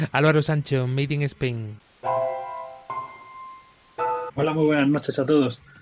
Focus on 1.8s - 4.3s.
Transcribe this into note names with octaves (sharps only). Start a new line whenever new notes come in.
C5 E5 F5 G5 B5 C6
C6
B4 A5 D#6 E6